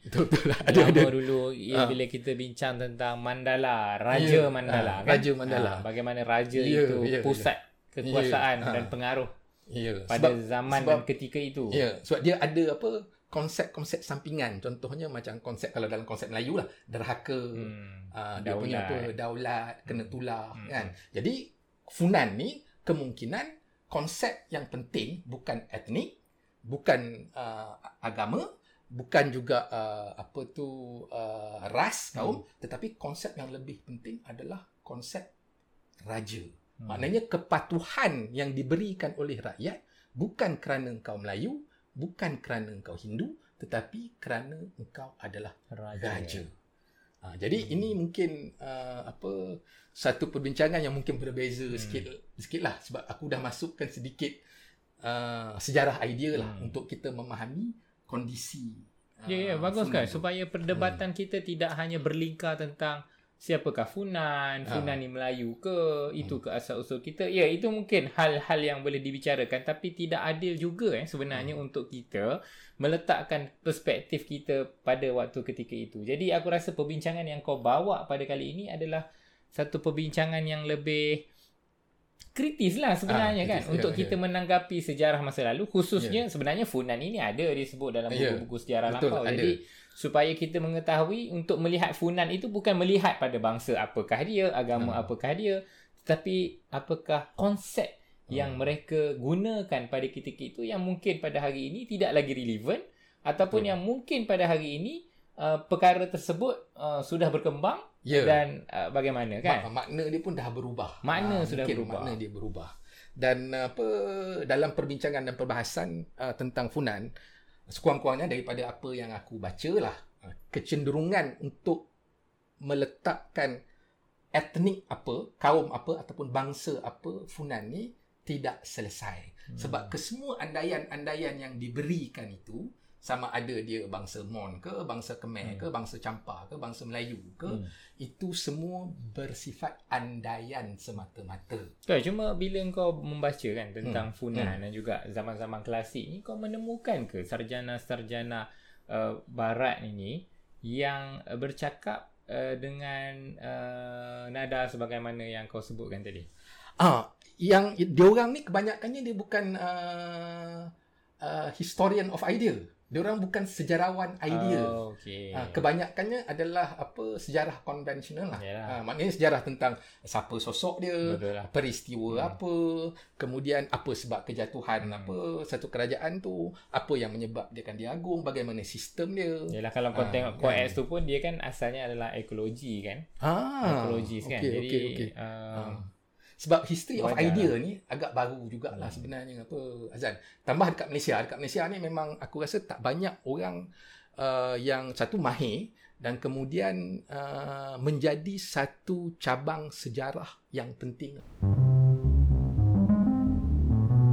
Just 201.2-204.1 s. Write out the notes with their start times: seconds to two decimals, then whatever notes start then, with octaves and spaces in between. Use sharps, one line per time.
201.43 G2
201.57 C3
202.04 C#2
202.30 C2
202.57 G#2
202.75 G3
202.89 G#3
203.06 C4
203.26 E1
203.43 D1
203.70 A2
203.90 B2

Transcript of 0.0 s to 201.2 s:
Betul lah. Ada ada dulu ya, bila kita bincang tentang Mandala, Raja yeah. Mandala uh, kan. Raja Mandala. Uh, bagaimana raja yeah, itu yeah, pusat yeah. kekuasaan yeah. dan pengaruh. Yeah. Pada sebab, zaman sebab, dan ketika itu. Ya, yeah. sebab dia ada apa konsep-konsep sampingan. Contohnya macam konsep kalau dalam konsep Melayu lah, derhaka, hmm. uh, dia punya apa daulat, kena tular hmm. kan. Jadi Funan ni kemungkinan konsep yang penting bukan etnik bukan uh, agama bukan juga uh, apa tu uh, ras kaum hmm. tetapi konsep yang lebih penting adalah konsep raja hmm. maknanya kepatuhan yang diberikan oleh rakyat bukan kerana engkau Melayu bukan kerana engkau Hindu tetapi kerana engkau adalah raja, raja. Ha, jadi hmm. ini mungkin uh, apa satu perbincangan yang mungkin berbeza hmm. sikit sikit lah sebab aku dah masukkan sedikit uh, sejarah idea lah hmm. untuk kita memahami kondisi. Ya, yeah, ya, yeah, bagus kan supaya perdebatan hmm. kita tidak hanya berlingkar tentang siapakah Funan, Funan ha. ni Melayu ke, itu hmm. ke asal usul kita. Ya, itu mungkin hal-hal yang boleh dibicarakan tapi tidak adil juga eh sebenarnya hmm. untuk kita meletakkan perspektif kita pada waktu ketika itu. Jadi aku rasa perbincangan yang kau bawa pada kali ini adalah satu perbincangan yang lebih kritis lah sebenarnya ha, kan kritis, untuk ya, kita ya. menanggapi sejarah masa lalu khususnya ya. sebenarnya Funan ini ada disebut dalam ya. buku-buku sejarah Betul, lampau. Jadi supaya kita mengetahui untuk melihat Funan itu bukan melihat pada bangsa apakah dia, agama hmm. apakah dia, tetapi apakah konsep yang hmm. mereka gunakan pada ketika itu yang mungkin pada hari ini tidak lagi relevan ataupun hmm. yang mungkin pada hari ini uh, perkara tersebut uh, sudah berkembang yeah. dan uh, bagaimana kan? Mak- makna dia pun dah berubah. Makna uh, sudah berubah. Makna dia berubah. Dan apa dalam perbincangan dan perbahasan uh, tentang Funan sekurang-kurangnya daripada apa yang aku baca lah ha, kecenderungan untuk meletakkan etnik apa kaum apa ataupun bangsa apa Funan ni tidak selesai hmm. sebab kesemua andaian-andaian yang diberikan itu sama ada dia bangsa Mon ke bangsa Khmer hmm. ke bangsa Champa ke bangsa Melayu ke hmm. itu semua bersifat andaian semata-mata. Tak cuma bila kau membaca kan tentang hmm. Funan hmm. dan juga zaman-zaman klasik ni kau menemukan ke sarjana-sarjana uh, barat ini yang uh, bercakap uh, dengan uh, nada sebagaimana yang kau sebutkan tadi. Ah, yang dia orang ni kebanyakannya dia bukan uh, uh, historian of idea. Dia orang bukan sejarawan idea. Oh, okay. ha, kebanyakannya adalah apa sejarah konvensional lah. Ha, maknanya sejarah tentang siapa sosok dia, lah. peristiwa hmm. apa, kemudian apa sebab kejatuhan hmm. apa satu kerajaan tu, apa yang menyebabkan dia agung, bagaimana sistem dia. Yalah kalau kau ha, tengok Coex kan. tu pun dia kan asalnya adalah ekologi kan. Ha, ekologis kan. Okay, Jadi okay, okay. Uh, ha. Sebab history of idea ni agak baru jugalah hmm. sebenarnya apa Azan. Tambah dekat Malaysia, dekat Malaysia ni memang aku rasa tak banyak orang uh, yang satu mahir dan kemudian uh, menjadi satu cabang sejarah yang penting